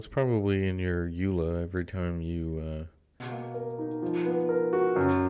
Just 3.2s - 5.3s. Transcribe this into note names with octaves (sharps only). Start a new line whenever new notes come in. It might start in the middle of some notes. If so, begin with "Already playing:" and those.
Already playing: B2
A#3
A#4
D#4
F3
B3
A#4
F#4
F#2